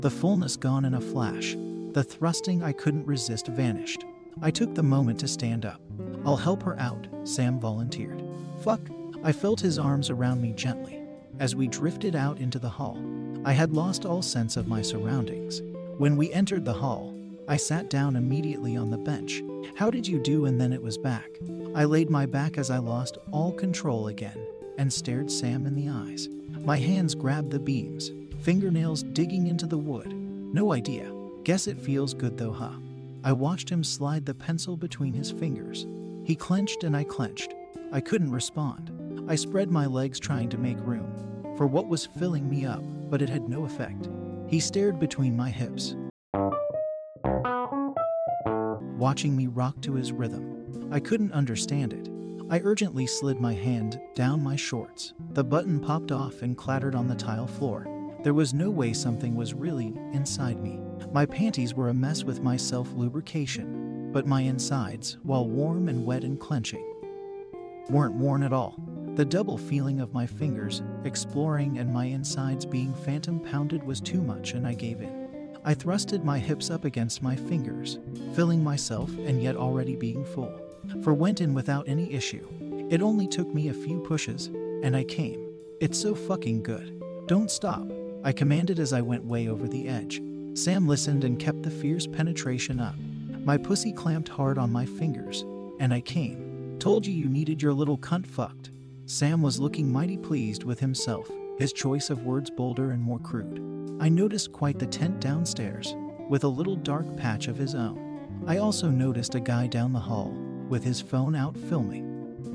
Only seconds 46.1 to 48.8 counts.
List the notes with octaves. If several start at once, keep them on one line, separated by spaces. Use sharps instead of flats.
G2
D5
D#5
C2
B3
C#4
E5
F5
A2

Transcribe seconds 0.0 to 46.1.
The fullness gone in a flash. The thrusting I couldn't resist vanished. I took the moment to stand up. I'll help her out, Sam volunteered. Fuck. I felt his arms around me gently. As we drifted out into the hall, I had lost all sense of my surroundings. When we entered the hall, I sat down immediately on the bench. How did you do? And then it was back. I laid my back as I lost all control again and stared Sam in the eyes. My hands grabbed the beams, fingernails digging into the wood. No idea. Guess it feels good though, huh? I watched him slide the pencil between his fingers. He clenched and I clenched. I couldn't respond. I spread my legs trying to make room for what was filling me up, but it had no effect. He stared between my hips,